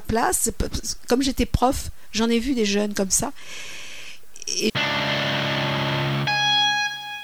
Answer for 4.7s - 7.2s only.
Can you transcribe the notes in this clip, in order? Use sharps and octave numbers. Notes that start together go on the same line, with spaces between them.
C#2 D4
G#5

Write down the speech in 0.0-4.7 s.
place comme j'étais prof j'en ai vu des jeunes comme ça et